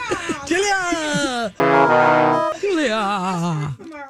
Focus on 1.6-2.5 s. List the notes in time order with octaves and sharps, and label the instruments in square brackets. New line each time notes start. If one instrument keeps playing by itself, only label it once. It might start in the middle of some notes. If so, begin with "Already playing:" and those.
Already playing: [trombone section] C#3 E3 [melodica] E4
[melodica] A#4
[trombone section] B2 D#3
[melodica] E4
D#5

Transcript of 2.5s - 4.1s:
Julia.